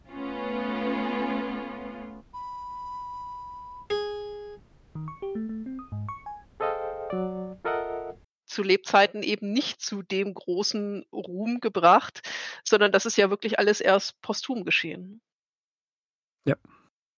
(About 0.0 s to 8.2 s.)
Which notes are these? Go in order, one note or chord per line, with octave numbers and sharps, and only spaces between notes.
A3 B3 C#4 F4
B5
G#4
D#3
C#6
G4
A3
A3
C4
D#6
G#2
C#6
G#5
G#4 A4 C5 D#5 F5 G5
F#3 D5
F4 A4 A#4 D#5 E5 F#5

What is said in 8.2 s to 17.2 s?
zu Lebzeiten eben nicht zu dem großen Ruhm gebracht, sondern das ist ja wirklich alles erst posthum geschehen. Ja.